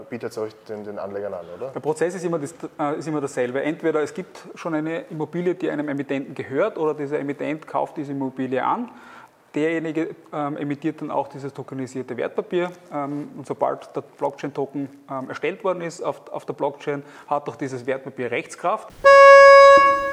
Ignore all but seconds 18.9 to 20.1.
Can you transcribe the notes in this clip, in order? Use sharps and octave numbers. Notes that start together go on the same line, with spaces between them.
C#5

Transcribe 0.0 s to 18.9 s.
bietet es euch den, den, Anlegern an, oder? Der Prozess ist immer, das, äh, ist immer dasselbe. Entweder es gibt schon eine Immobilie, die einem Emittenten gehört oder dieser Emittent kauft diese Immobilie an Derjenige ähm, emittiert dann auch dieses tokenisierte Wertpapier. Ähm, und sobald der Blockchain-Token ähm, erstellt worden ist auf, auf, der Blockchain, hat auch dieses Wertpapier Rechtskraft.